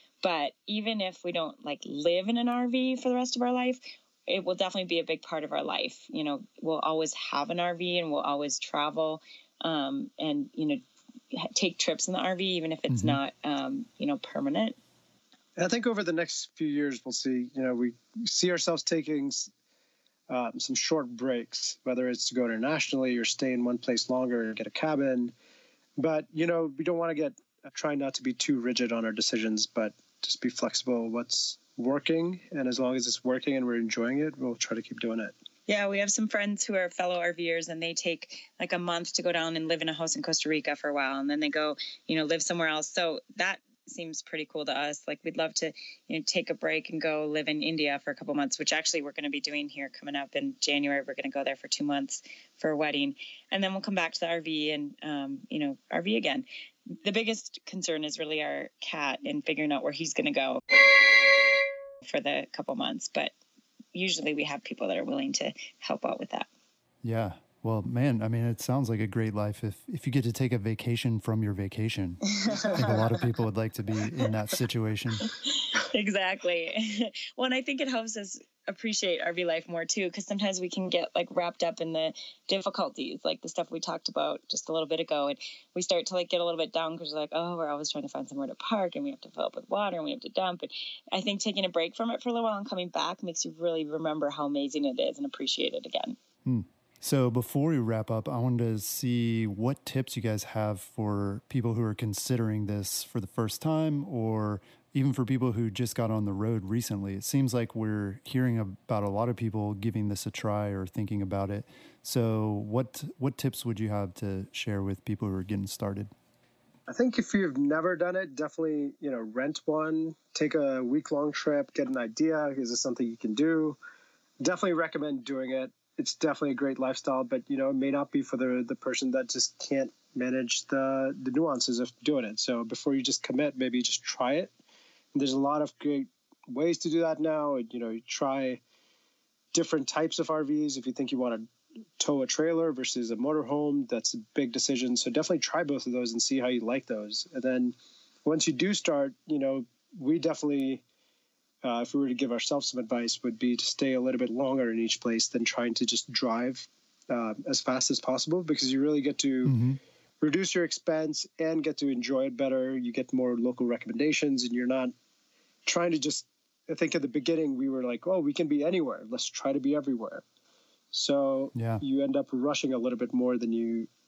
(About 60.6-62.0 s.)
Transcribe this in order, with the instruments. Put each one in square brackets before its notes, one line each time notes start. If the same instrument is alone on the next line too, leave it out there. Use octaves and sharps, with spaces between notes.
[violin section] C#5 B6 C7 D7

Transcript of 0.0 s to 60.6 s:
But even if we don't like live in an RV for the rest of our life, it will definitely be a big part of our life. You know, we'll always have an RV and we'll always travel um, and, you know, take trips in the RV, even if it's mm-hmm. not, um, you know, permanent. I think over the next few years, we'll see, you know, we see ourselves taking um, some short breaks, whether it's to go internationally or stay in one place longer and get a cabin. But, you know, we don't want to get, uh, try not to be too rigid on our decisions, but just be flexible. What's working. And as long as it's working and we're enjoying it, we'll try to keep doing it. Yeah, we have some friends who are fellow RVers and they take like a month to go down and live in a house in Costa Rica for a while and then they go, you know, live somewhere else. So that seems pretty cool to us. Like we'd love to, you know, take a break and go live in India for a couple months, which actually we're going to be doing here coming up in January. We're going to go there for two months for a wedding, and then we'll come back to the RV and, um, you know, RV again. The biggest concern is really our cat and figuring out where he's going to go